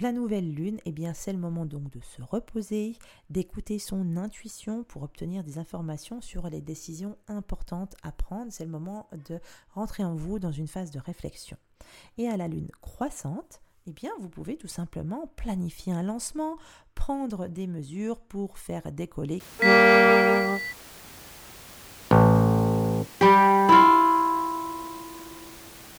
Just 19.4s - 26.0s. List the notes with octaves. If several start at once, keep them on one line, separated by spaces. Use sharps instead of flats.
G3 A#3 B6
A1
G3 G4
E4 F4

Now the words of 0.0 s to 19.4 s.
la nouvelle lune, eh bien c'est le moment donc de se reposer, d'écouter son intuition pour obtenir des informations sur les décisions importantes à prendre. C'est le moment de rentrer en vous dans une phase de réflexion. Et à la lune croissante, eh bien, vous pouvez tout simplement planifier un lancement, prendre des mesures pour faire décoller